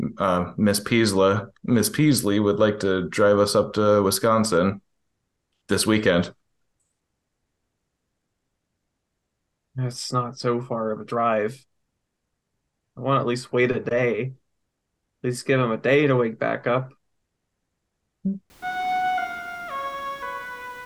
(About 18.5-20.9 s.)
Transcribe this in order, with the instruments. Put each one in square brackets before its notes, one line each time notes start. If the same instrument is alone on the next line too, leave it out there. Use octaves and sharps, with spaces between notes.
[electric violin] F#5
F5
C#5
B4